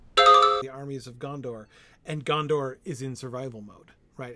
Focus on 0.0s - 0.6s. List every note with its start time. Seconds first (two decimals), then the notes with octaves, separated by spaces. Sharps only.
0.17 G#4 C5 F5 E6
0.26 D#6
0.34 D6
0.42 E6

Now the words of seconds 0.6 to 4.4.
the armies of Gondor, and Gondor is in survival mode, right?